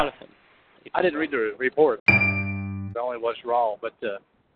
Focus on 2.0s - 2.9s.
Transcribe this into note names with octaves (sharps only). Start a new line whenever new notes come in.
G2 D7